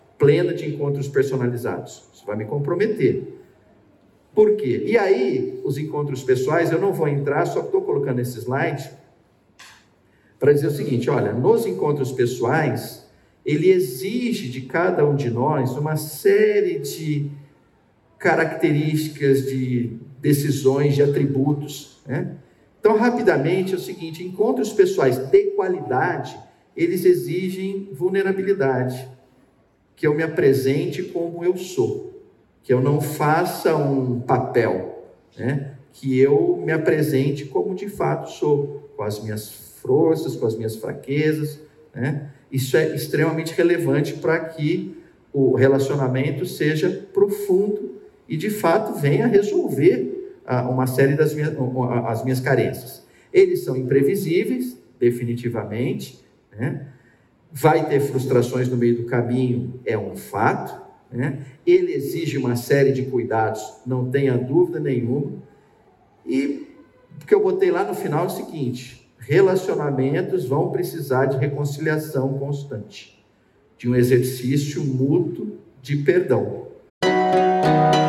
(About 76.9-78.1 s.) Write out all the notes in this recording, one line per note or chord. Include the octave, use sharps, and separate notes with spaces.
F#3 D#4 B5
F#3 D#4
D#3 B3 D#4
D#3 B5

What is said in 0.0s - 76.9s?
plena de encontros personalizados. Isso vai me comprometer. Por quê? E aí, os encontros pessoais, eu não vou entrar, só estou colocando esse slide para dizer o seguinte: olha, nos encontros pessoais, ele exige de cada um de nós uma série de características, de decisões, de atributos, né? Então, rapidamente, é o seguinte: encontros pessoais de qualidade, eles exigem vulnerabilidade, que eu me apresente como eu sou, que eu não faça um papel, né? que eu me apresente como de fato sou, com as minhas forças, com as minhas fraquezas. Né? Isso é extremamente relevante para que o relacionamento seja profundo e de fato venha resolver ah, uma série das minhas, as minhas carências. Eles são imprevisíveis, definitivamente, né? vai ter frustrações no meio do caminho, é um fato, né? ele exige uma série de cuidados, não tenha dúvida nenhuma, e o que eu botei lá no final é o seguinte: relacionamentos vão precisar de reconciliação constante, de um exercício mútuo de perdão.